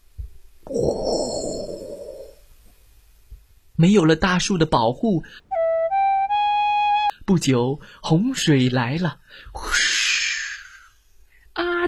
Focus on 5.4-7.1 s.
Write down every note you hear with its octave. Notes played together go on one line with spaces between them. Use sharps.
G5
E5
G5
G#5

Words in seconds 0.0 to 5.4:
呼没有了大树的保护，